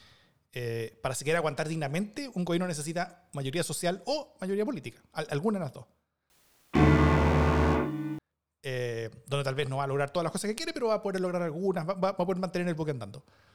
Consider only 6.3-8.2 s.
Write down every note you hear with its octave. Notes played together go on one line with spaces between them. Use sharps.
D#2 G#2 B2 D3 A3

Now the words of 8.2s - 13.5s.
Eh, donde tal vez no va a lograr todas las cosas que quiere, pero va a poder lograr algunas, va, a poder mantener el buque andando.